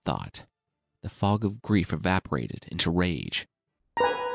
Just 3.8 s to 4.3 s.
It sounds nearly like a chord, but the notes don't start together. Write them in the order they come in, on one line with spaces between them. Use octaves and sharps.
A#5 B4 G#5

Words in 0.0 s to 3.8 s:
thought, the fog of grief evaporated into rage,